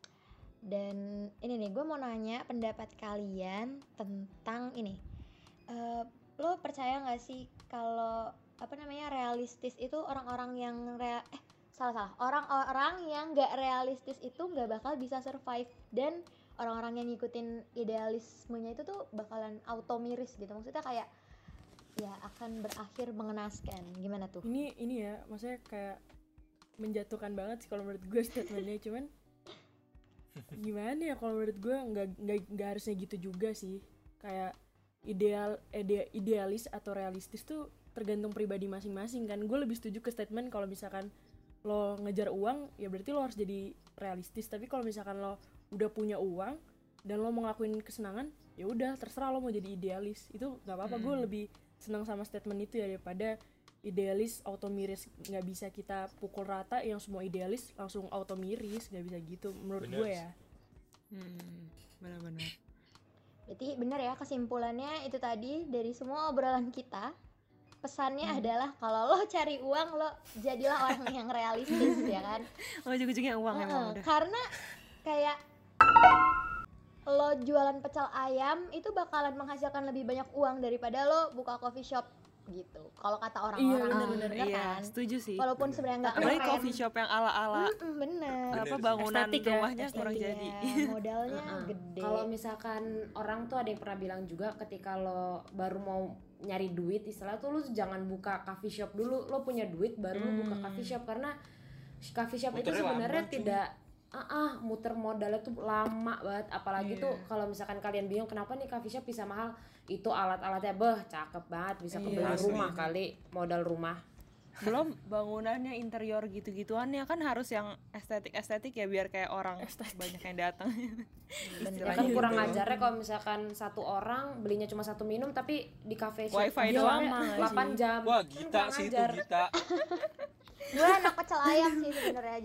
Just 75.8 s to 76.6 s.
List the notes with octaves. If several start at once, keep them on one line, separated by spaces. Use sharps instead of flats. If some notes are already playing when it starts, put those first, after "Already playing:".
E6
F6
A#5
F#5
C6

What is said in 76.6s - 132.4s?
lo jualan pecel ayam itu bakalan menghasilkan lebih banyak uang daripada lo buka coffee shop gitu kalau kata orang-orang bener, bener, iya, kan setuju sih. walaupun sebenarnya nggak Apalagi coffee shop yang ala-ala Mm-mm, bener apa Bener sih. bangunan Estetik ya, rumahnya kurang Iya, jadi. modalnya Heeh. gede Kalau misalkan orang tuh ada yang pernah bilang juga ketika lo baru mau nyari duit istilah tuh lu jangan buka coffee shop dulu lo punya duit baru lo buka coffee shop karena coffee shop itu Muternya sebenarnya lama, cuy. tidak ah ah, muter modalnya tuh lama banget apalagi Iya. tuh kalau misalkan kalian bingung kenapa nih coffee shop bisa mahal itu alat-alatnya beh cakep banget bisa kebeli Iya, asli. rumah kali modal rumah. Belum bangunannya interior gitu-gituannya kan harus yang estetik-estetik ya biar kayak orang banyak yang datang. ya kan gitu. kurang ajarnya kalau misalkan satu orang belinya cuma satu minum tapi di cafe shop Wifi dia doang. sampai nggak 8 jam. Wah Kan Gita kurang sih itu. Gita. Gue anak pecel ayam sih sebenarnya